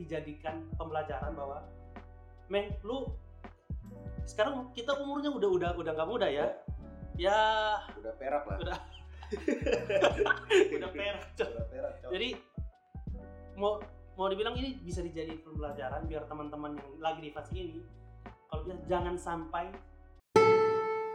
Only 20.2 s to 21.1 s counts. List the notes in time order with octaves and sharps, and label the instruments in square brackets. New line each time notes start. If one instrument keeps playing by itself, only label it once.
[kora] A4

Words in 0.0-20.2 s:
dijadikan pembelajaran bahwa men lu sekarang kita umurnya udah udah udah nggak muda ya ya udah perak lah Udah. udah perak Cok. udah perak cok. jadi mau mau dibilang ini bisa dijadiin pembelajaran biar teman-teman yang lagi di fase ini kalau bisa jangan sampai